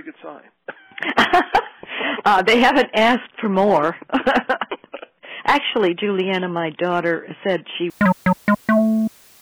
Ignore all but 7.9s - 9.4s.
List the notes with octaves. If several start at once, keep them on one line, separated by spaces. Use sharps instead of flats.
G#3
F#3
F#3
G#3
A3